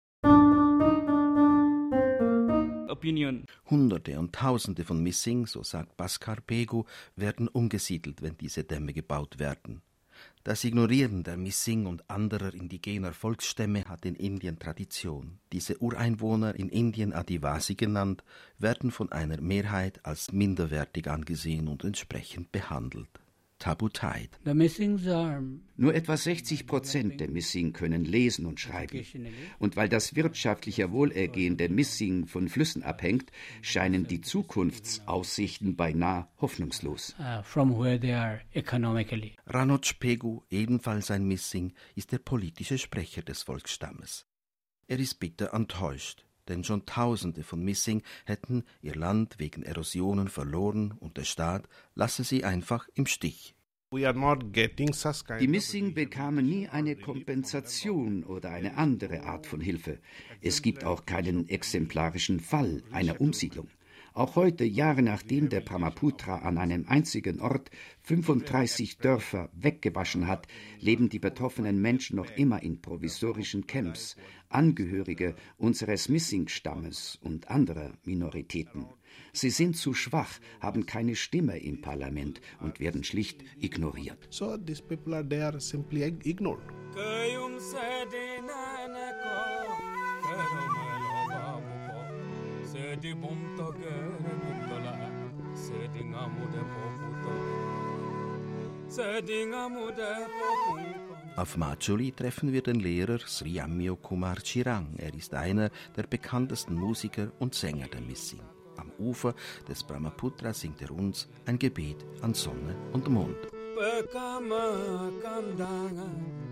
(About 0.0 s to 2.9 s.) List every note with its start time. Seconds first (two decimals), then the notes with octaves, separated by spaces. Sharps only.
0.24 D4
0.52 D4
0.80 D#4
1.08 D4
1.36 D4
1.92 C4
2.20 A#3
2.49 D#4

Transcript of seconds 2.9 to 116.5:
Hunderte und Tausende von Missing, so sagt Bhaskar Pegu, werden umgesiedelt, wenn diese Dämme gebaut werden. Das Ignorieren der Missing und anderer indigener Volksstämme hat in Indien Tradition. Diese Ureinwohner, in Indien Adivasi genannt, werden von einer Mehrheit als minderwertig angesehen und entsprechend behandelt. Tabutait. Nur etwa 60 Prozent der Missing können lesen und schreiben. Und weil das wirtschaftliche Wohlergehen der Missing von Flüssen abhängt, scheinen die Zukunftsaussichten beinahe hoffnungslos. Uh, Ranoj Pegu, ebenfalls ein Missing, ist der politische Sprecher des Volksstammes. Er ist bitter enttäuscht, denn schon Tausende von Missing hätten ihr Land wegen Erosionen verloren und der Staat lasse sie einfach im Stich. Die Missing bekamen nie eine Kompensation oder eine andere Art von Hilfe. Es gibt auch keinen exemplarischen Fall einer Umsiedlung. Auch heute, Jahre nachdem der Brahmaputra an einem einzigen Ort 35 Dörfer weggewaschen hat, leben die betroffenen Menschen noch immer in provisorischen Camps, Angehörige unseres Missing-Stammes und anderer Minoritäten. Sie sind zu schwach, haben keine Stimme im Parlament und werden schlicht ignoriert. So these people are there simply ignored. Auf Majuli treffen wir den Lehrer Sri Amio Kumar Chirang. Er ist einer der bekanntesten Musiker und Sänger der Missing. Am Ufer des Brahmaputra singt er uns ein Gebet an Sonne und Mond.